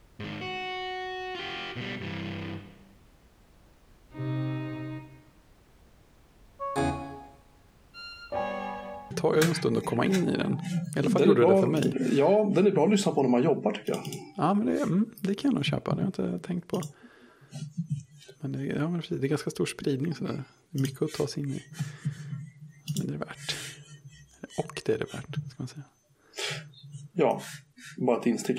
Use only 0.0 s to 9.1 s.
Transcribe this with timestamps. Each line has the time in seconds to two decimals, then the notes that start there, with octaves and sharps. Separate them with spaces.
0.20 G#2 D#3
0.41 F#4
1.35 F4 G4
1.76 B2 G3
2.01 G2 E3
4.14 C3 D#4
6.60 C#5
6.76 E2 C#3 G#5
7.93 F6
8.32 G3 B3 C#5 D5 G5 G#5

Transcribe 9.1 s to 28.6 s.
tar ju en stund att komma in i den. I alla fall gjorde det för mig. Ja, den är bra att lyssna på när man jobbar tycker jag. Ja, men det, mm, det kan jag nog köpa. Det har jag inte tänkt på. Men det, ja, men det är ganska stor spridning sådär. Mycket att ta sig in i. Men det är värt. Och det är det värt, ska man säga. Ja, bara ett instick.